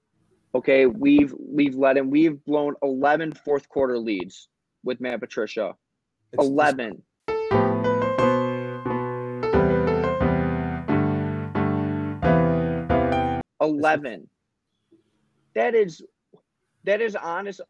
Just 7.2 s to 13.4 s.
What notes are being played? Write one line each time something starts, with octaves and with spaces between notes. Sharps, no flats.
A4
A2 F3 B3 G4
B4
C5
B2 B3 C5
B2 B3
A4
E2 C3 G3 B3 B4
B4
A4
C5
E2 C3 G3 B3
G2 D3 A3
G2 D3 A3
E2 C3 E3 B3 F5
E2 C3 E3 B3 F5
G5